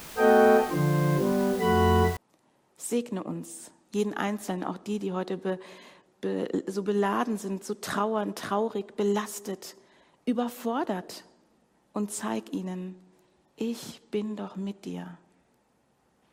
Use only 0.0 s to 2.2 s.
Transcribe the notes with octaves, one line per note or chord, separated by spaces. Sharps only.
A3 B3 F#4 A4 D#5 G5
D3 F3 C5
G3 B3
F2 A3 F#4 B5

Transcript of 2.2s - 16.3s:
Segne uns, jeden Einzelnen, auch die, die heute be, be, so beladen sind, so trauern, traurig, belastet überfordert und zeig ihnen, ich bin doch mit dir.